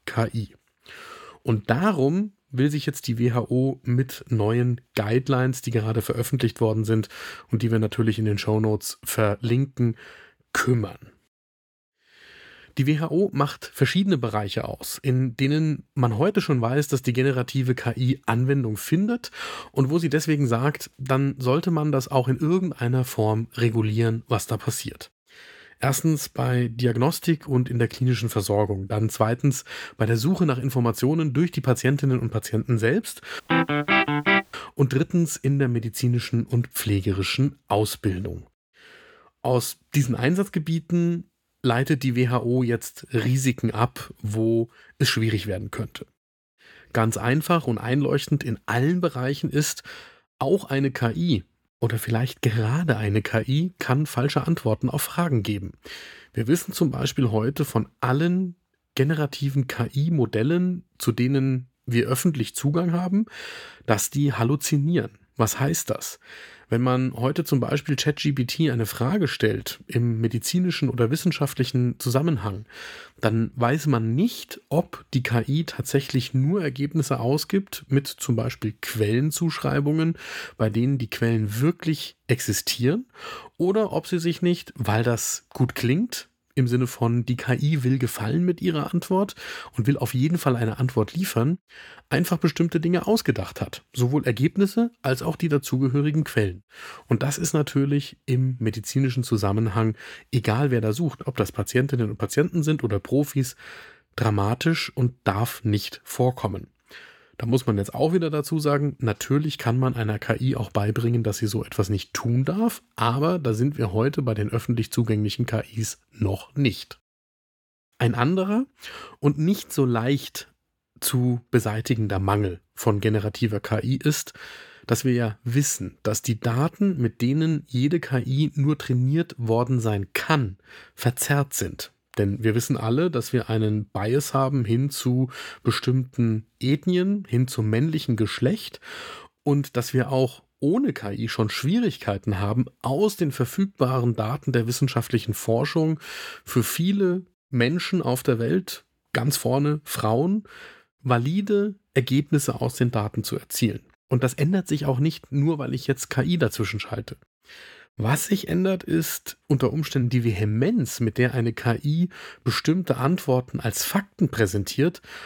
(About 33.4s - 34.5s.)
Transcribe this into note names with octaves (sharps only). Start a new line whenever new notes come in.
E3 C4
D3
G3 E4 G4
D3
G3 E4 G4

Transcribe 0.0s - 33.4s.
KI. Und darum will sich jetzt die WHO mit neuen Guidelines, die gerade veröffentlicht worden sind und die wir natürlich in den Show Notes verlinken, kümmern. Die WHO macht verschiedene Bereiche aus, in denen man heute schon weiß, dass die generative KI Anwendung findet und wo sie deswegen sagt, dann sollte man das auch in irgendeiner Form regulieren, was da passiert. Erstens bei Diagnostik und in der klinischen Versorgung. Dann zweitens bei der Suche nach Informationen durch die Patientinnen und Patienten selbst.